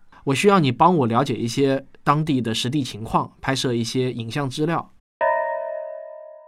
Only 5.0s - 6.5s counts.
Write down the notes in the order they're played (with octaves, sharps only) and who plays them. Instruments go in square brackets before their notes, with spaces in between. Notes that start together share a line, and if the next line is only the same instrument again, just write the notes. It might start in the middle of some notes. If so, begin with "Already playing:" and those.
[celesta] C#5 D#5 E5 A#5 B5 A#6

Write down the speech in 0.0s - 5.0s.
我需要你帮我了解一些当地的实地情况，拍摄一些影像资料。